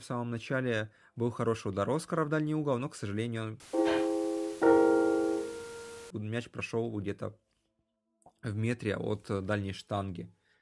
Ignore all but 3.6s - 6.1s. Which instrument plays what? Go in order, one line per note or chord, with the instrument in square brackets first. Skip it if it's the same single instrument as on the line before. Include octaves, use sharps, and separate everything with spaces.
[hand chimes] E4 G#4 C5 G5
[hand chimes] E4 G#4 C5 G5 [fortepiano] A#4